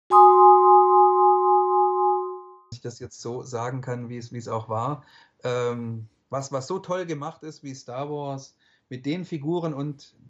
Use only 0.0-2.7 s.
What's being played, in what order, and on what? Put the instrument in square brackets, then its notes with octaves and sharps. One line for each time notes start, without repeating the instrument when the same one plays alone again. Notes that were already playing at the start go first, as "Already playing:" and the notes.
[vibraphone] F#4 G#5 C6 D#6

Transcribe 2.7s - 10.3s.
ich das jetzt so sagen kann, wie es, wie es auch war. Ähm, was, was so toll gemacht ist wie Star Wars, mit den Figuren und